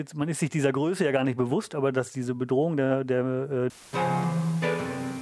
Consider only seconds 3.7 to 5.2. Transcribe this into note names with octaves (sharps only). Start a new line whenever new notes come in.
C#2 C#3 F3 C5 F#5 G#5
E3
G#4 A4 B4 D5
F#2 C3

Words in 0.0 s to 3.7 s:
man ist sich dieser Größe ja gar nicht bewusst, aber dass diese Bedrohung der, der